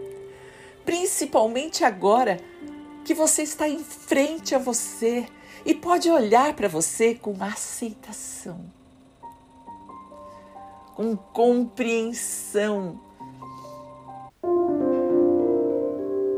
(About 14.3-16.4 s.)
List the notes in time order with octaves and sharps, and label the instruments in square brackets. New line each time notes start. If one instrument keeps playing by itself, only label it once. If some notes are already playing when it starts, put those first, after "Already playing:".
[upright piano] F4
E4
D4
[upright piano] C4 [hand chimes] F4
[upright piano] D4 [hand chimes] F4
[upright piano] E4 [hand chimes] A#4
[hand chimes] C5
G4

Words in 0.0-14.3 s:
Principalmente agora que você está em frente a você e pode olhar para você com aceitação, com compreensão